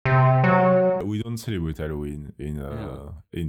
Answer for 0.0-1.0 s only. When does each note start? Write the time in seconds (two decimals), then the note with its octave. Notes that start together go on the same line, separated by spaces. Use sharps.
0.05 C3
0.44 F#3